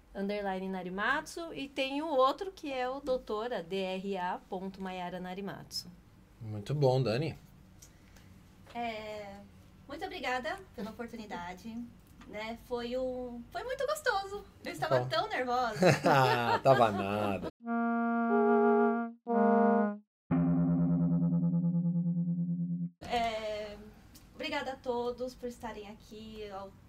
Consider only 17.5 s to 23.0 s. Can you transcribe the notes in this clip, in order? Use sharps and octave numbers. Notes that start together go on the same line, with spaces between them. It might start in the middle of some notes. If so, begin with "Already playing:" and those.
A#3
G#4
G#3 A#3
E3 F3 C4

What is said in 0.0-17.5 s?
underline Narimatsu e tem o outro que é o doutora DRA.maiara Narimatsu. Muito bom, Dani. É, muito obrigada pela oportunidade. Né? Foi, um, foi muito gostoso. Eu estava Bom. tão nervosa. ah, tava nada.